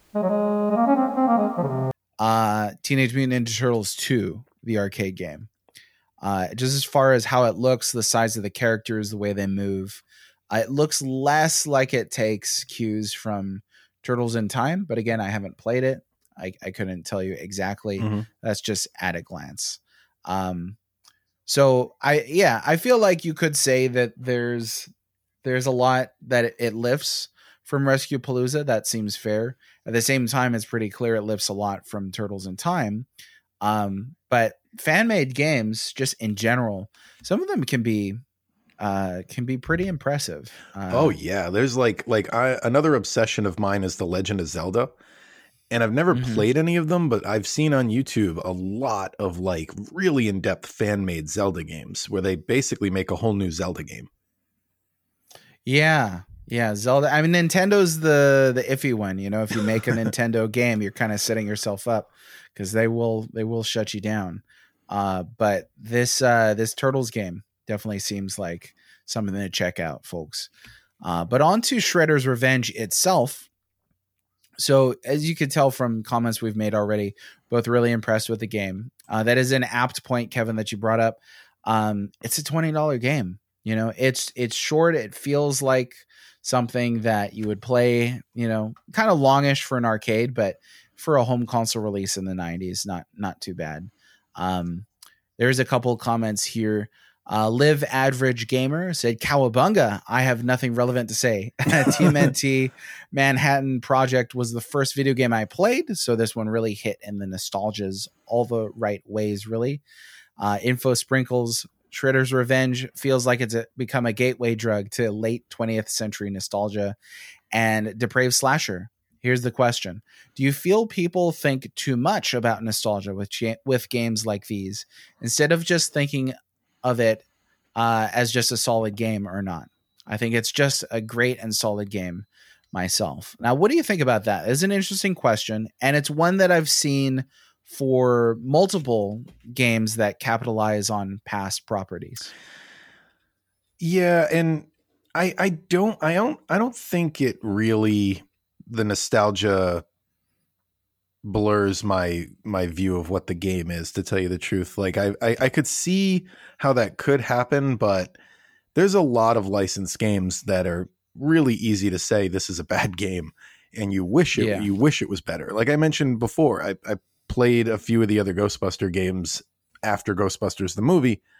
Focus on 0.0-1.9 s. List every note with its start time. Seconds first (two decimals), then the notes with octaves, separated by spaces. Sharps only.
0.15 G#3
0.22 F#3
0.30 G#3
0.71 G#3
0.76 A#3
0.87 C#4
0.96 C4
1.16 C4
1.27 A#3
1.37 G#3
1.57 F3
1.63 C#3
1.68 C3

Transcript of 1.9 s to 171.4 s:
uh, Teenage Mutant Ninja Turtles 2, the arcade game. Uh, just as far as how it looks, the size of the characters, the way they move, uh, it looks less like it takes cues from Turtles in Time. But again, I haven't played it. I, I couldn't tell you exactly. Mhm. That's just at a glance. Um, so I yeah, I feel like you could say that there's there's a lot that it, it lifts from Rescue Palooza. That seems fair. At the same time, it's pretty clear it lifts a lot from Turtles in Time. Um, but fan made games, just in general, some of them can be uh can be pretty impressive. Uh, Oh yeah, there's like like I another obsession of mine is the Legend of Zelda. And I've never Mhm. played any of them, but I've seen on YouTube a lot of like really in-depth fan-made Zelda games where they basically make a whole new Zelda game. Yeah. Yeah, Zelda. I mean, Nintendo's the the iffy one. You know, if you make a Nintendo game, you're kind of setting yourself up because they will they will shut you down. Uh, but this uh, this Turtles game definitely seems like something to check out, folks. Uh, but on to Shredder's Revenge itself. So, as you can tell from comments we've made already, both really impressed with the game. Uh, that is an apt point, Kevin, that you brought up. Um, it's a twenty dollar game. You know, it's it's short. It feels like something that you would play. You know, kind of longish for an arcade, but for a home console release in the '90s, not not too bad. Um, there's a couple comments here. Uh, Live Average Gamer said, Cowabunga, I have nothing relevant to say. TMNT Manhattan Project was the first video game I played, so this one really hit in the nostalgias all the right ways, really. Uh, Info Sprinkles, Shredder's Revenge feels like it's a, become a gateway drug to late 20th century nostalgia. And Depraved Slasher, here's the question Do you feel people think too much about nostalgia with, cha- with games like these instead of just thinking of it uh, as just a solid game or not. I think it's just a great and solid game myself. Now, what do you think about that? It's an interesting question, and it's one that I've seen for multiple games that capitalize on past properties. Yeah, and I I don't I don't I don't think it really the nostalgia blurs my my view of what the game is to tell you the truth. Like I I, I could see how that could happen, but there's a lot of licensed games that are really easy to say this is a bad game and you wish it Yeah. you wish it was better. Like I mentioned before, I, I played a few of the other Ghostbuster games after Ghostbusters the movie.